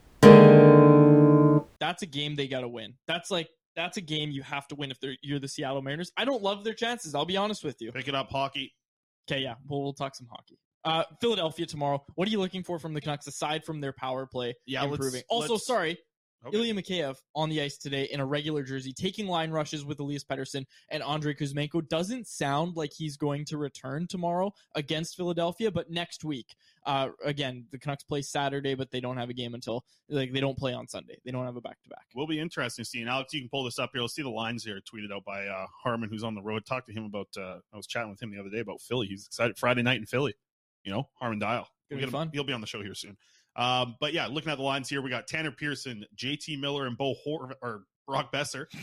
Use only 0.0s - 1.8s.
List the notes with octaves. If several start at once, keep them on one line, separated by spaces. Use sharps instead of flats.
D3 D#3 G#3 A#3 C4 D4